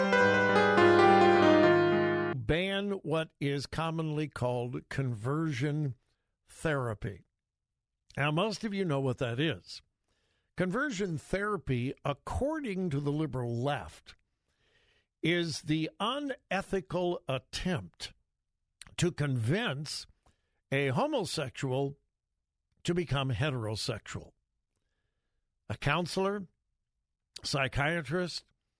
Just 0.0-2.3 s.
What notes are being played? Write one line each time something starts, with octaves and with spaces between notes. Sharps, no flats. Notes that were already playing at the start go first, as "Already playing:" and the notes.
Already playing: G3 C5
B4
G#2
B4
G3
G#4
G#2 F4
G4
G3
F4
G#2
D#4
D#3 F4
G#3